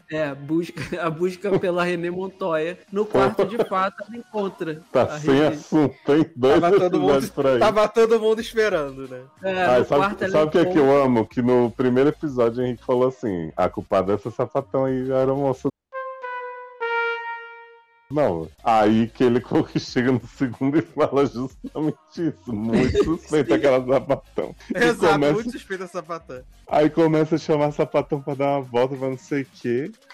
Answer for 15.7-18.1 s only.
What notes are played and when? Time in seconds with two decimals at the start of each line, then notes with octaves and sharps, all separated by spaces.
15.94 C5
16.23 B4
16.81 A#4